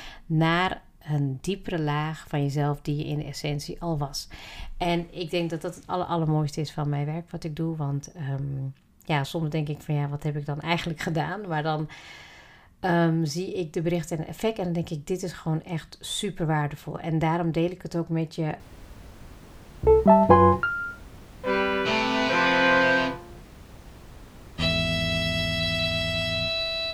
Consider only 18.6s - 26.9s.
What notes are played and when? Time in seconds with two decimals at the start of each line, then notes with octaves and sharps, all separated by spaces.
19.83 C2 A4
20.06 G3 E5 A5
20.29 F#2 F#3 F4 B4 G#5 C6
20.63 F6
21.45 G3 C4 B4
21.86 C3 A3
22.30 F3 C5
24.59 G#1 E2 E5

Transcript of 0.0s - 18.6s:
naar een diepere laag van jezelf die je in de essentie al was. En ik denk dat dat het aller, allermooiste is van mijn werk wat ik doe. Want um, ja, soms denk ik van ja, wat heb ik dan eigenlijk gedaan? Maar dan um, zie ik de berichten en effect en dan denk ik, dit is gewoon echt super waardevol. En daarom deel ik het ook met je.